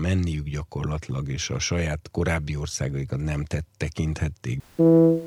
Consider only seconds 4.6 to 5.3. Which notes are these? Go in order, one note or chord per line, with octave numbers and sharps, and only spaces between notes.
E3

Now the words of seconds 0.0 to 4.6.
menniük gyakorlatilag, és a saját korábbi országaikat nem tett, tekinthették